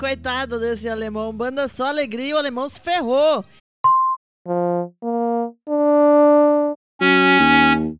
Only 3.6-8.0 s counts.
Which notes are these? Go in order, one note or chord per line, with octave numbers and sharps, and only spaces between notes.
C6
F3
A#3
D4
F#3 C#4
D#2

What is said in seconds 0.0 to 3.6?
Coitado desse alemão. Banda só alegria, o alemão se ferrou.